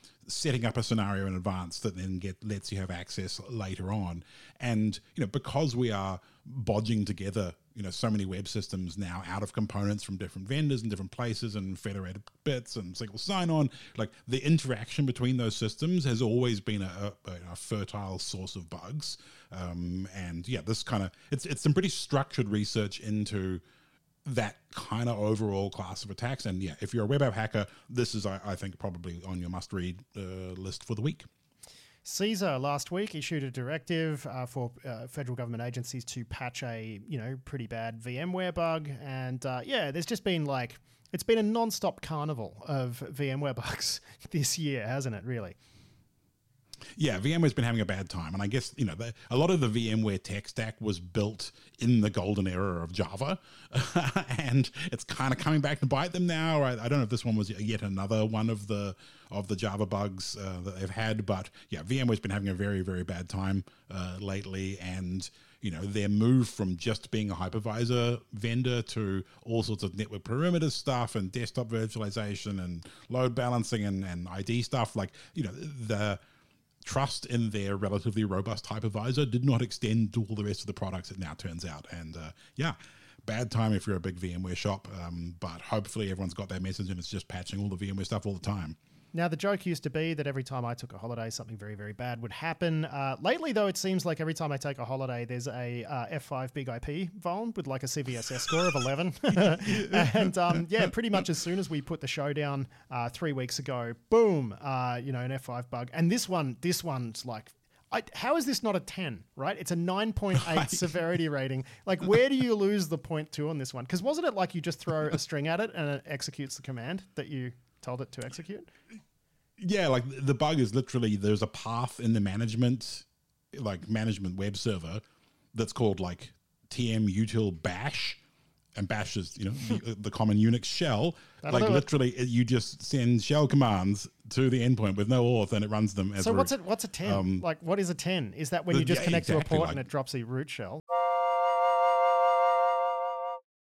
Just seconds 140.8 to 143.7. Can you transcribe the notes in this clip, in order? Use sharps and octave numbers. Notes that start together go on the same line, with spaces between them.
C5 F5 A#5 D6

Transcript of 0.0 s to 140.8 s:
setting up a scenario in advance that then get lets you have access later on. And you know because we are bodging together you know so many web systems now out of components from different vendors and different places and federated bits and single sign-on like the interaction between those systems has always been a, a, a fertile source of bugs. Um, and yeah this kind of it's it's some pretty structured research into that kind of overall class of attacks and yeah if you're a web app hacker this is i, I think probably on your must read uh, list for the week CISA last week issued a directive uh, for uh, federal government agencies to patch a you know pretty bad VMware bug, and uh, yeah, there's just been like it's been a non-stop carnival of VMware bugs this year, hasn't it? Really. Yeah, VMware's been having a bad time, and I guess you know the, a lot of the VMware tech stack was built in the golden era of Java, and it's kind of coming back to bite them now. I, I, don't know if this one was yet another one of the of the Java bugs uh, that they've had, but yeah, VMware's been having a very very bad time uh, lately, and you know their move from just being a hypervisor vendor to all sorts of network perimeter stuff and desktop virtualization and load balancing and, and ID stuff, like you know the trust in their relatively robust hypervisor did not extend to all the rest of the products, it now turns out. And uh, yeah, bad time if you're a big VMware shop, um, but hopefully everyone's got their message and it's just patching all the VMware stuff all the time. Now, the joke used to be that every time I took a holiday, something very, very bad would happen. Uh, lately, though, it seems like every time I take a holiday, there's a uh, F5 big IP vuln with like a CVSS score of 11. and um, yeah, pretty much as soon as we put the show down uh, three weeks ago, boom, uh, you know, an F5 bug. And this one, this one's like I, how is this not a 10, right? It's a 9.8 right. severity rating. Like, where do you lose the point two on this one? Because wasn't it like you just throw a string at it and it executes the command that you told it to execute? Yeah, like the bug is literally there's a path in the management, like management web server that's called like tm util bash and bash is you know the, the, common Unix shell. That'll like literally, it. you just send shell commands to the endpoint with no auth, and it runs them as. So what's it? What's a ten? Um, like what is a ten? Is that when the, you just yeah, connect exactly, to a port like, and it drops a root shell?